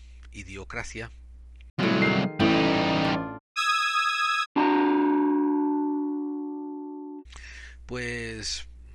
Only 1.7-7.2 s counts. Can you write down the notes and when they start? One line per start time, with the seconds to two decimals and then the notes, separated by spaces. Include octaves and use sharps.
1.79 C2 A2 F#3 F4
2.02 D#3 G#4 C7
2.40 A1 A2 G3 D#4
3.05 D4 F4
3.56 D#6 E6 G#6
4.56 D4 F#4 A#5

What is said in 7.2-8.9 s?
pues